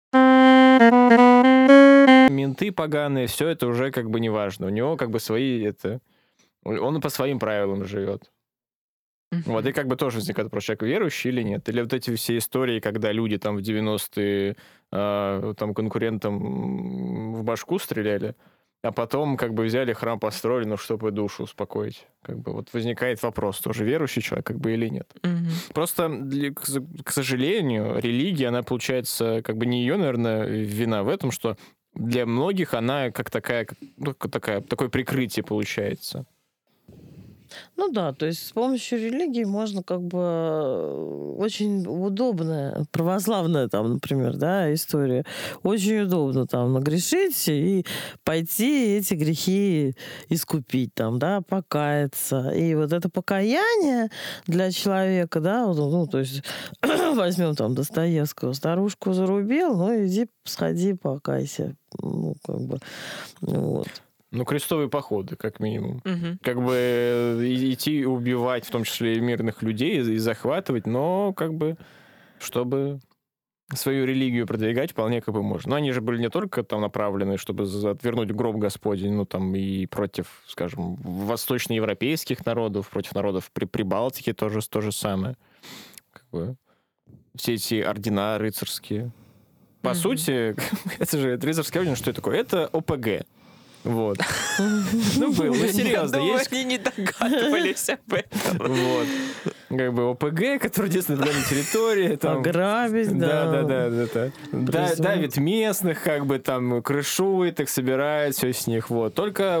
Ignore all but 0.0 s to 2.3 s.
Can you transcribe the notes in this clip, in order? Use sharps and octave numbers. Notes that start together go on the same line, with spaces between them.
C4
A#3
B3
A#3
B3
C4
C#4
C4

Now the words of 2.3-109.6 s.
менты поганые, все это уже как бы не важно. У него как бы свои, это, он по своим правилам живет. Вот, и как бы тоже возникает вопрос, человек верующий или нет. Или вот эти все истории, когда люди там в 90-е э, там конкурентам в башку стреляли, а потом как бы взяли храм построили, ну, чтобы душу успокоить. Как бы вот возникает вопрос, тоже верующий человек как бы или нет. Угу. Просто, для, к сожалению, религия, она получается, как бы не ее, наверное, вина в этом, что для многих она как такая, ну, такая, такое прикрытие получается. Ну да, то есть с помощью религии можно как бы э, очень удобная, православная там, например, да, история. Очень удобно там нагрешить и пойти эти грехи искупить там, да, покаяться. И вот это покаяние для человека, да, ну, то есть возьмем там Достоевского, старушку зарубил, ну иди сходи, покайся. Ну, как бы, вот. Ну, крестовые походы, как минимум. Угу. Как бы э, идти убивать, в том числе и мирных людей, и захватывать, но как бы, чтобы свою религию продвигать вполне как бы можно. Но они же были не только там направлены, чтобы отвернуть гроб Господень, ну там и против, скажем, восточноевропейских народов, против народов при Прибалтике тоже то же самое. Как бы все эти ордена рыцарские. По mm-hmm. сути, это же это рыцарский орден, что это такое? Это ОПГ. Вот. Ну, был, ну, серьезно. Я они не догадывались об этом. Вот. Как бы ОПГ, который действует на данной территории. Там, Ограбить, да. Да, да, да. да, давит местных, как бы там крышует, их собирает, все с них. Вот. Только